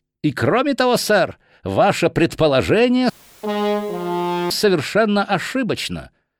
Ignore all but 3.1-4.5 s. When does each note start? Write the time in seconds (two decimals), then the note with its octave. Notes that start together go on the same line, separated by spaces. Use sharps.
3.44 G#3
3.91 F3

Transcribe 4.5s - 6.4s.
совершенно ошибочно.